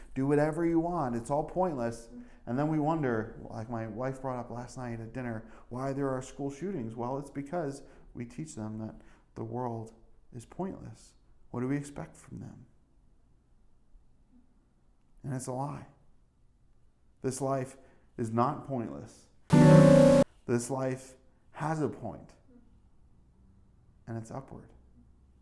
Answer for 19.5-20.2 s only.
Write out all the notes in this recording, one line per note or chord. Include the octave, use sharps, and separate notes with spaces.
D#3 F#3 B3 D4
C#4
C4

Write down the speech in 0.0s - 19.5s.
Do whatever you want, it's all pointless. And then we wonder, like my wife brought up last night at dinner, why there are school shootings. Well, it's because we teach them that the world is pointless. What do we expect from them? And it's a lie. This life is not pointless.